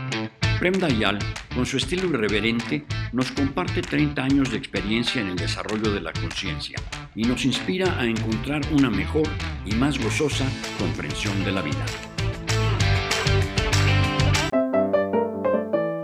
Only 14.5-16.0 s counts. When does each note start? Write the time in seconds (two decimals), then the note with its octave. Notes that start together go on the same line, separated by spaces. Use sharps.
14.52 C4 E5
14.73 G2 E5
14.93 G2 D5
15.13 A3 A#4
15.33 G2
15.45 C5
15.53 A3 D5
15.73 E3 D5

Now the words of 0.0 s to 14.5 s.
Prem Dayal, con su estilo irreverente, nos comparte 30 años de experiencia en el desarrollo de la conciencia y nos inspira a encontrar una mejor y más gozosa comprensión de la vida.